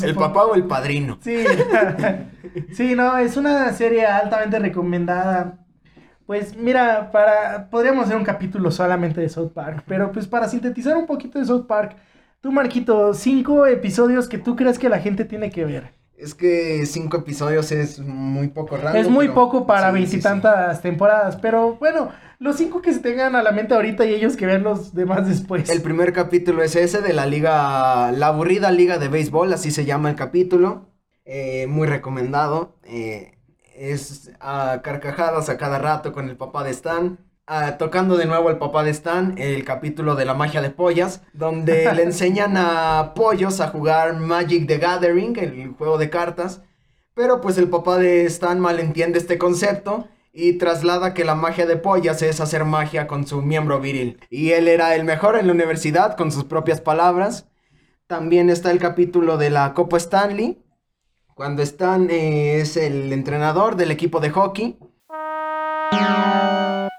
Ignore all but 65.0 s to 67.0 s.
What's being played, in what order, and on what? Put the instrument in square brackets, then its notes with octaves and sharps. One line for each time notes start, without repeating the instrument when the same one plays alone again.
[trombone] D#4
[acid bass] G3 [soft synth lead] G#3 [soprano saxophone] F#5